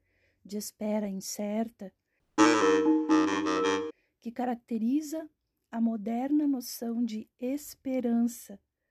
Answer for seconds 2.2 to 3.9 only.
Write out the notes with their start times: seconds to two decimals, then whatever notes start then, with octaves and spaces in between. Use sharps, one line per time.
2.38 A2 D#4
2.46 A#2
2.54 A2
2.61 G2 A#4
2.86 D#4
3.09 F#2 D#4
3.26 G2
3.33 G4
3.45 F#2
3.57 A#4
3.63 G2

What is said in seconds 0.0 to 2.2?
de espera incerta,